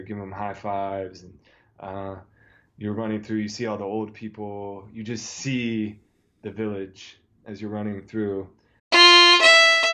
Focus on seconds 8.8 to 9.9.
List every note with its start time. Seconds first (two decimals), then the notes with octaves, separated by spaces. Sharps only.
8.92 F4
9.41 E5